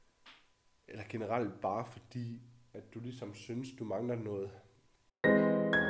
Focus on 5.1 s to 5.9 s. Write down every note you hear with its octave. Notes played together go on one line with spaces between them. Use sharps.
E3 G#3 C4 A#6
G#6